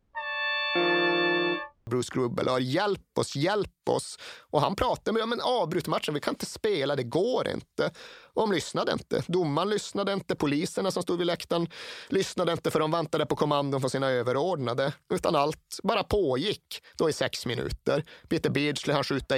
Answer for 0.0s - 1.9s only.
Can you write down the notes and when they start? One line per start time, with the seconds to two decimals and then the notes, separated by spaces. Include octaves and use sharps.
0.17 C#5 D5 A5
0.75 D#3 F3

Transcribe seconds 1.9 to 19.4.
Bruce Grubbelar. Hjälp oss, hjälp oss. Och han pratade med dem, men avbryt matchen, vi kan inte spela, det går inte. Och de lyssnade inte. Domaren lyssnade inte, poliserna som stod vid läktaren lyssnade inte för de väntade på kommandon från sina överordnade. Utan allt bara pågick då i sex minuter. Peter Beardsley han skjuta